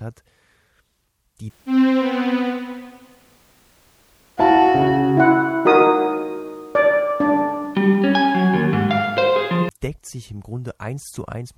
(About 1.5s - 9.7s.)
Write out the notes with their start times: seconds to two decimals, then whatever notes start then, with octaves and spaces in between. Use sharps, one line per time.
1.65 C4
1.99 B3
4.39 E4 F#4 F5 A5
4.74 C#3
5.17 E4 F#5
5.65 D#4 F#4 A#4 D#6
6.75 D5
7.20 D4 D5
7.77 G3
8.04 C#4
8.15 G#5
8.34 F#3
8.54 D#2
8.73 G#2
8.91 F5
9.18 C5
9.36 G#4
9.51 F3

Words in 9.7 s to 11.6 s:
deckt sich im Grunde eins zu eins